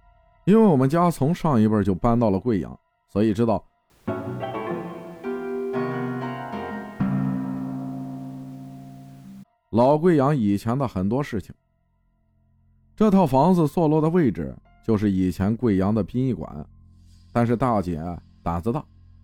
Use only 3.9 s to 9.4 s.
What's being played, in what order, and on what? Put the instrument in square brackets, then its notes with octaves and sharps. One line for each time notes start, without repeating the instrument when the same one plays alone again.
[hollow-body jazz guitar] A2 C#4 F#4 E5
B1
G4 C#5 E5 G5
G#3 E4 F#4 A4 C#5 A5
F3 B3 F4
[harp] B3 F4 G4
C3 D#3 F3 B3 D#5 C#6
F4 F#5
C#4 E4 C5 F5 F#5 A#5
F2 G#3 F#4 A#4 C5
[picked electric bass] C#3 G3 C4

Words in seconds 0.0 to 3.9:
因为我们家从上一辈就搬到了贵阳，所以知道